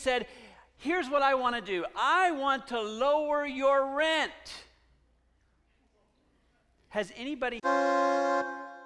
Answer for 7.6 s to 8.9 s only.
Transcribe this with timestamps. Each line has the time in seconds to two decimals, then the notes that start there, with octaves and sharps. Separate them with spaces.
7.64 C#4 F4 C5